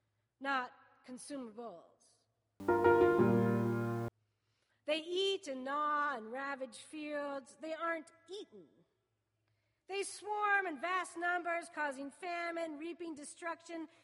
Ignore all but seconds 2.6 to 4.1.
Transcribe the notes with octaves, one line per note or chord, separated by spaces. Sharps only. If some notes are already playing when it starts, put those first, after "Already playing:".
Already playing: G2 G3
F4 A#4
F4 A#4
F4
A#2 G3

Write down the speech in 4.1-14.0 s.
They eat and gnaw and ravage fields. They aren't eaten. They swarm in vast numbers, causing famine, reaping destruction.